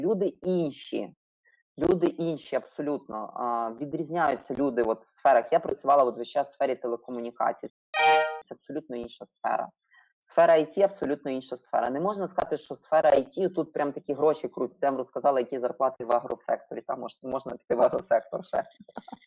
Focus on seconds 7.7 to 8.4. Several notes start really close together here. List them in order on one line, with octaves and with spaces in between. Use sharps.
D#5 G5 A#4